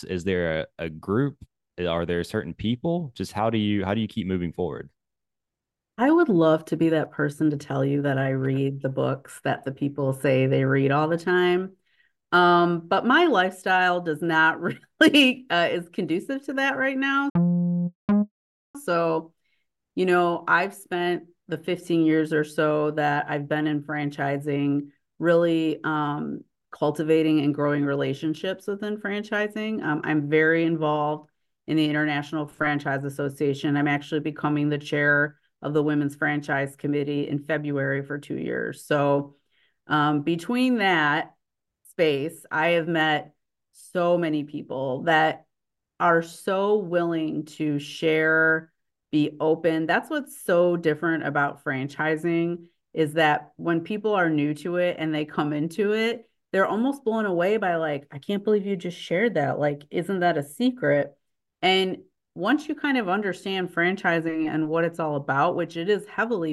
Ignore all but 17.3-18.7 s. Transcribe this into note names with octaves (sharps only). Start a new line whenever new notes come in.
F3
G#3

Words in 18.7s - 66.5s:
So, you know, I've spent the 15 years or so that I've been in franchising really um, cultivating and growing relationships within franchising. Um, I'm very involved in the International Franchise Association. I'm actually becoming the chair of the Women's Franchise Committee in February for two years. So, um, between that space, I have met so many people that are so willing to share, be open. That's what's so different about franchising is that when people are new to it and they come into it, they're almost blown away by like, I can't believe you just shared that. Like, isn't that a secret? And once you kind of understand franchising and what it's all about, which it is heavily